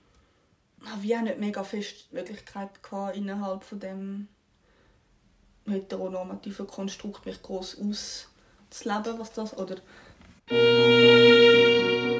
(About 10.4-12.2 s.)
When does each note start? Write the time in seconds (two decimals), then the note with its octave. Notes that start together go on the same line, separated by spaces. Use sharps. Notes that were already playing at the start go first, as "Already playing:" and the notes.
10.51 B2 A#4
10.77 B2
11.02 B2
11.27 B2
11.54 F#3
11.79 F#3
12.04 B3